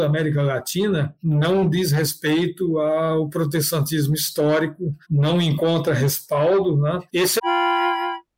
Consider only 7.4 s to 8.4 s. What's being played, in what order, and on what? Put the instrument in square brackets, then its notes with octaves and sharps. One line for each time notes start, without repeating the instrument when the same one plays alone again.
[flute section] F4 G5 B5 G#6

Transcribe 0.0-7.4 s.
a América Latina, não diz respeito ao protestantismo histórico, não encontra respaldo. Né? Esse